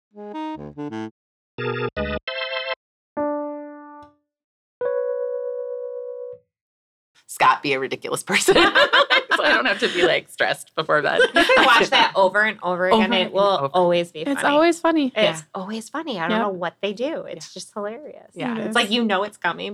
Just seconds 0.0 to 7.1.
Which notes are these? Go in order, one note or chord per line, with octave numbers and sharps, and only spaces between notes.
G#3
D#4
D2
D3
A2
B2 G#4 A#4 A5
D2 G#3 B4 D#5 A5
C5 E5 A5 C6
D4
B4 C#5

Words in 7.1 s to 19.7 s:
scott be a ridiculous person so i don't have to be like stressed before bed You can watch that over and over again. Over it will over. always be funny. It's always funny. It's Yeah. always funny. I don't Yep. know what they do. It's just hilarious. Yeah. It It's like you know it's coming,